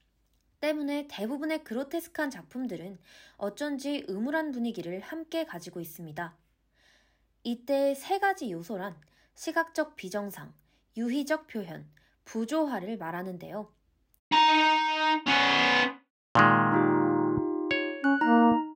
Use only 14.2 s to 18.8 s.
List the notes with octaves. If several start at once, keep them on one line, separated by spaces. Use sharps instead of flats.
D#4 A#5
B3 C#4
A#2 D#3 G#3
D#4 F4 G4
C#5
C#4 F#6
A#3 D#4 A#5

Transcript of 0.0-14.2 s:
때문에 대부분의 그로테스크한 작품들은 어쩐지 음울한 분위기를 함께 가지고 있습니다. 이때 세 가지 요소란 시각적 비정상, 유희적 표현, 부조화를 말하는데요.